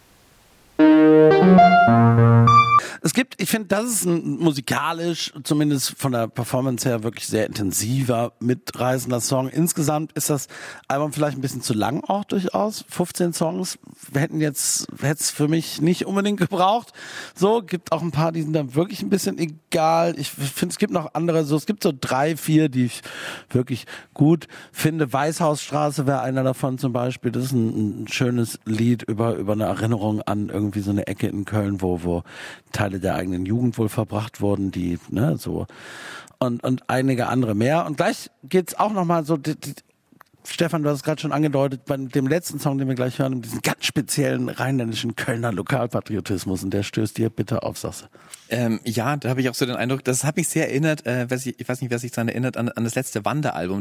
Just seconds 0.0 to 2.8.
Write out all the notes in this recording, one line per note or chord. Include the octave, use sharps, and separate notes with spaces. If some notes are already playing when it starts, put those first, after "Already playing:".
D#3
G4
F#3
F5
A#2
A#2
D6